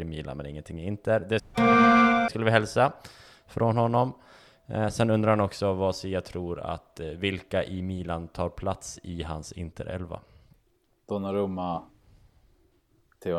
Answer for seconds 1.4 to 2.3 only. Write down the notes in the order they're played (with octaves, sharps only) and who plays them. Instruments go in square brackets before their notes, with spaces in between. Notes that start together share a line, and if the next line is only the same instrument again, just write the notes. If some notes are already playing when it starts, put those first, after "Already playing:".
[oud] A#3 [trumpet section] C5 F5 F#5 [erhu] D6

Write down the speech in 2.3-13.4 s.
skulle vi hälsa från honom. Eh, sen undrar han också vad Sia tror att eh, vilka i Milan tar plats i hans Inter-elva. Donnarumma, Theo